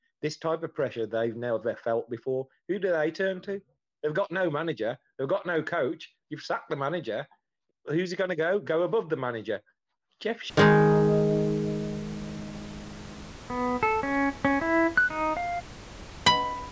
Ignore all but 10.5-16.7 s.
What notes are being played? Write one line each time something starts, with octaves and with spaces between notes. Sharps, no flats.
D#3 G#3 D#4
B3
A4
C#4
C#4
E4
F#6
D#4
F5
B5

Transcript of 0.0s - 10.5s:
This type of pressure they've never felt before. Who do they turn to? They've got no manager. They've got no coach. You've sacked the manager. Who's he going to go? Go above the manager. Jeff